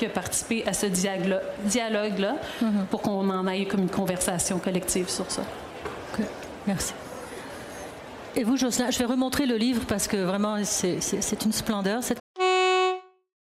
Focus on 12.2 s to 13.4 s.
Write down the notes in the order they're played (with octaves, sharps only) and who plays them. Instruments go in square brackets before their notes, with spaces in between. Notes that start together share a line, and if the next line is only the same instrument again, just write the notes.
[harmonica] F#4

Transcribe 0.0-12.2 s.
qui ont participé à ce dialogue-là mm-hmm. pour qu'on en aille comme une conversation collective sur ça. Merci. Et vous, Jocelyn, je vais remontrer le livre parce que vraiment, c'est une splendeur, cette